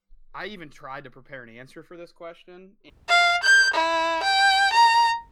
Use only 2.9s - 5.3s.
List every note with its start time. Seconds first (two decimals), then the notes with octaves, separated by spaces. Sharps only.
3.09 F5
3.43 G6
3.74 E4
4.23 G5
4.73 A#5